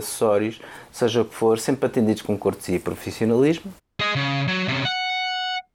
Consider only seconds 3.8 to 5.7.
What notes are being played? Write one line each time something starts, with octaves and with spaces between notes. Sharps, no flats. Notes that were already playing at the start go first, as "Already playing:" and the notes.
G#4 D#5
C#3
F#3
C3 C#4
F#5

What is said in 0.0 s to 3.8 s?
acessórios, seja o que for, sempre atendidos com cortesia e profissionalismo